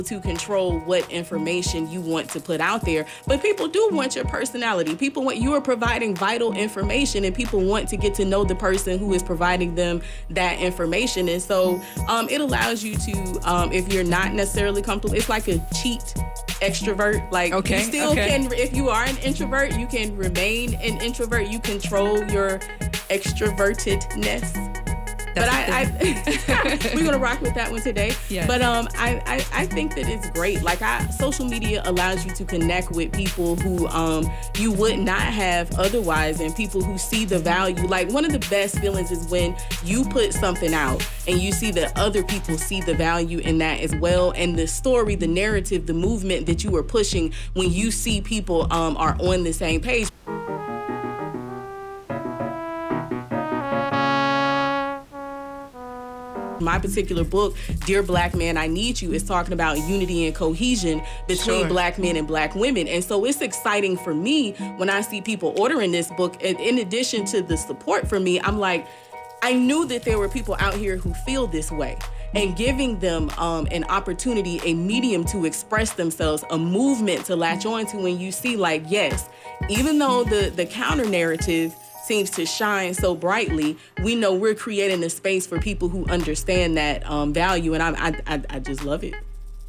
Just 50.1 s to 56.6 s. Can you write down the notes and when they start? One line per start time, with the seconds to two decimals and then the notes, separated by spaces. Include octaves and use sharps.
50.27 E3 G#3 A#4
50.47 D#3 G3
50.58 G#4
50.68 A#2
50.89 B2
51.03 B2
51.19 D#3 G3
51.34 B2
51.49 G4
52.10 A#2 C#3 E4
52.25 B2
52.40 A#2 C#3
52.90 B2 D#3
53.11 B2
53.31 A#2 C#3 D#4
53.52 B2
53.62 C#4
53.71 A#2 C#3
53.91 A#2 C#3 C#4
55.13 C#4
55.74 B3
56.35 G3 A#3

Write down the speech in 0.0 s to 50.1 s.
to control what information you want to put out there. But people do want your personality. People want you are providing vital information and people want to get to know the person who is providing them that information. And so um, it allows you to um, if you're not necessarily comfortable it's like a cheat extrovert like Okay, you still okay. can if you are an introvert you can remain an introvert you control your extrovertedness but I, I we're gonna rock with that one today. Yes. But um, I, I I think that it's great. Like I, social media allows you to connect with people who um you would not have otherwise, and people who see the value. Like one of the best feelings is when you put something out and you see that other people see the value in that as well, and the story, the narrative, the movement that you are pushing. When you see people um are on the same page.